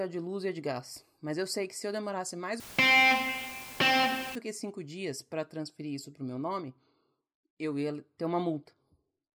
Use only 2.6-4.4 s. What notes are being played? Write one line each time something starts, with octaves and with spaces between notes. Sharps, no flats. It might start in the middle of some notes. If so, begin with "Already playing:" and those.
C4
C4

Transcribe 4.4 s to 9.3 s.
do que cinco dias para transferir isso para o meu nome, eu ia ter uma multa.